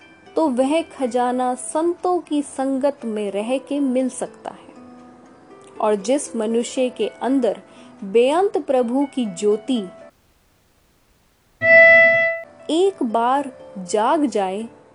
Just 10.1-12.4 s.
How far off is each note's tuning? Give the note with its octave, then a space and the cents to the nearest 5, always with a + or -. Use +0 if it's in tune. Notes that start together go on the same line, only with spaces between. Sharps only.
E5 +10